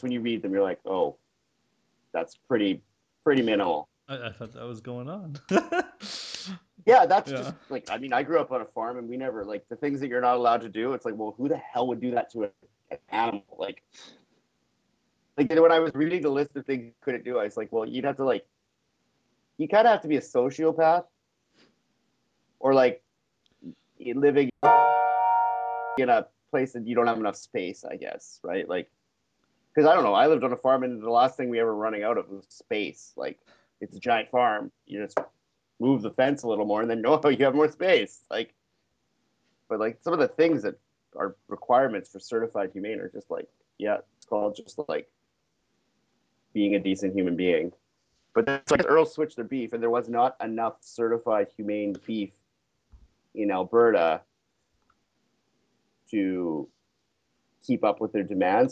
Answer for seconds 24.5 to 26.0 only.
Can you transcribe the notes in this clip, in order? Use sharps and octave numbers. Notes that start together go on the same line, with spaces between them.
A#4 D5 F5 F#5